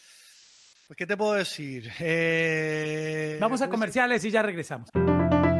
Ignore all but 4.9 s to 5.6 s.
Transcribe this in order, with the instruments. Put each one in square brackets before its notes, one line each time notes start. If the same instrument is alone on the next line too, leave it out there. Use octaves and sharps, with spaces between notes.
[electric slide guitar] F2 C3 F3 [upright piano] G3
[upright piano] D4
E4
D4
E4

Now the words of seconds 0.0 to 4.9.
pues, ¿qué te puedo decir? Eh, Vamos a comerciales y ya regresamos.